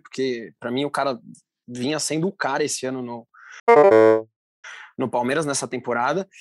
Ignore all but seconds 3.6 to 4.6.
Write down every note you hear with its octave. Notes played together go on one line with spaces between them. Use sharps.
A#3
D3
G3
A2